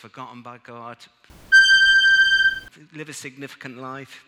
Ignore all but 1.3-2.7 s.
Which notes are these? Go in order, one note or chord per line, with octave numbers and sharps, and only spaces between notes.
G6